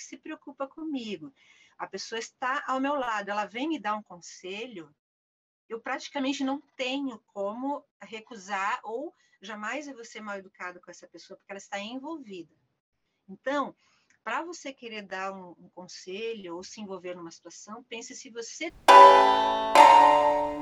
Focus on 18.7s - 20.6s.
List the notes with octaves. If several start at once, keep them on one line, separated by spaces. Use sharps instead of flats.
A3 C#4 G4 B4
D3 D4 A#5